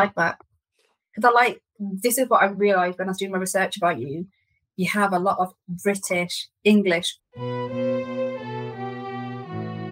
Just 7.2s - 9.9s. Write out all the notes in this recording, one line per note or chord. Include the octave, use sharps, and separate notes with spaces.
B2 B4
B2 C5
B2
B2 A4
B2 G4
B2
A2 E3 F#4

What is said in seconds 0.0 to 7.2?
like that. Because I like, this is what I realized when I was doing my research about you. You have a lot of British, English